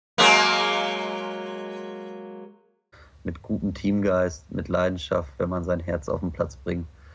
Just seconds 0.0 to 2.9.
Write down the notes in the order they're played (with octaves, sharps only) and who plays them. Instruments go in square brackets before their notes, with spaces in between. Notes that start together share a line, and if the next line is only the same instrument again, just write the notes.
[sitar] F#3 G#3 A#3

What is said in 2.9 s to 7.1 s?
mit gutem Teamgeist, mit Leidenschaft, wenn man sein Herz auf den Platz bringt.